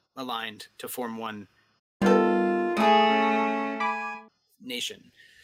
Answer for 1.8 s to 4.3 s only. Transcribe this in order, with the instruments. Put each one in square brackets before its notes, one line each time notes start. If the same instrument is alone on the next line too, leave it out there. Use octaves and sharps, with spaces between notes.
[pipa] D#3 A4 [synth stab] G3 B3 [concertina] F4
[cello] A3 [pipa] E4 G#4 [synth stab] D#6
[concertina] C#4
[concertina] G#5 [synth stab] B5 D6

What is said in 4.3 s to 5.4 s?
nation,